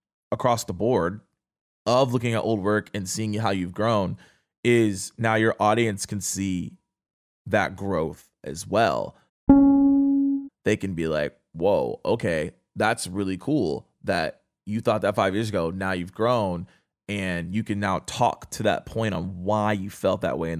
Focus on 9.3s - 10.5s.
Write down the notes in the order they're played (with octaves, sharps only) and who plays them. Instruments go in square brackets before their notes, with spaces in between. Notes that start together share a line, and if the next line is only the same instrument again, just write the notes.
[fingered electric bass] C#4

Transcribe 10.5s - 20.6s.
They can be like, whoa, okay, that's really cool that you thought that five years ago. Now you've grown and you can now talk to that point on why you felt that way in